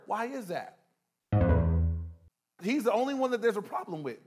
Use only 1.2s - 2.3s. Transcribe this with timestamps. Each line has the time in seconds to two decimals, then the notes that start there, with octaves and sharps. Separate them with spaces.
1.33 G#2
1.41 F2
1.49 E2